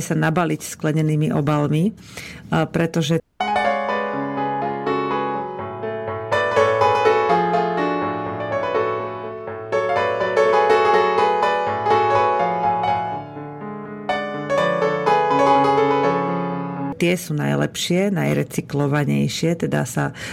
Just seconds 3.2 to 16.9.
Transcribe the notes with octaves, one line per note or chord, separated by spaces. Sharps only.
G#3 F#5
G#5
D5 F#5
G#3 C#5 F5
G#3 B4 D5
C#3
C#3 G#4 B4
G#3 F4 G#4
C#3 F#4 A4
G#3 G#4 B4
F#3
A2
A3
A2
A2 B4 D5
B4
A2 A4 C#5
A2 G#4 B4
B4
A3 F#4 A4
F3 F4 G#4
A3 F4 G#4
A3 D4 F#4
A2
A2
D5
A2 C#5
B4
A2 F#4 A4
A3
A3
A2
F#3 A4 C#5
F5
A2 B4 D5
F#3 B4 D5
A4 C#5
A3
G#4 B4
A3 F#4 A4
G#4
F#3 F#4 A4
A3 G#4 B4
A3 B4 D5
A2
G#4
A2 F#4 A4
C#5
A2 G#4 B4
F3 C#5 F5
A2 F5 G#5
F#5
A2 F5 G#5
D3
D3
G#3
G#3
G#3 D5 F#5
D3
C#5
F3 B4 D5
D3 A4 C#5
A3 G#4 B4
C#3 B4
C#5
G#4 B4
C#3
G#4
C#3 A4
B4
F3 A4 C#5
F3
C#3
C#3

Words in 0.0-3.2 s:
sa nabaliť sklenenými obalmi, pretože